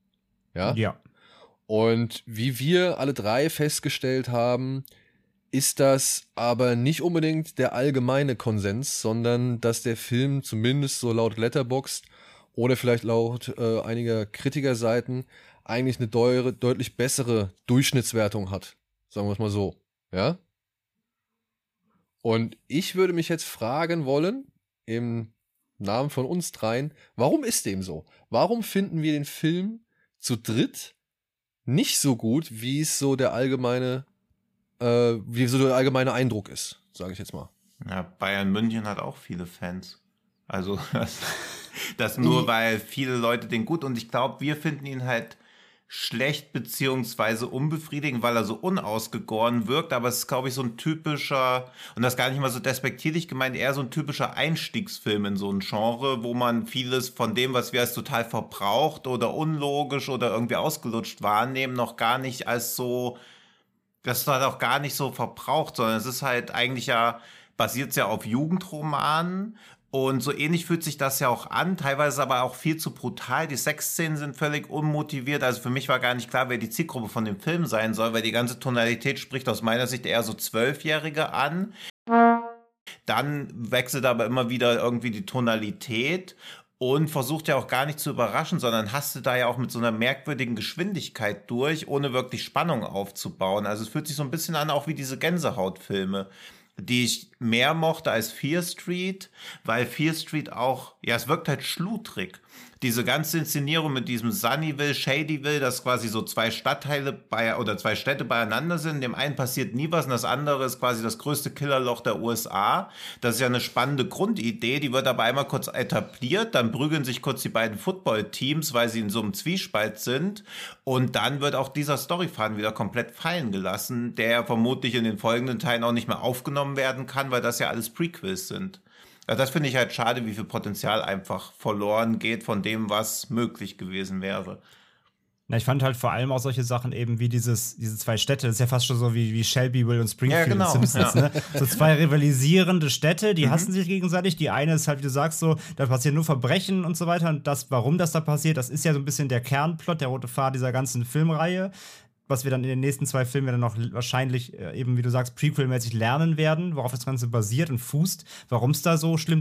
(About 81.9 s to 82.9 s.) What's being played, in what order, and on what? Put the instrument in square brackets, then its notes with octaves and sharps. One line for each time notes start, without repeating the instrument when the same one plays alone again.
[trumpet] A#3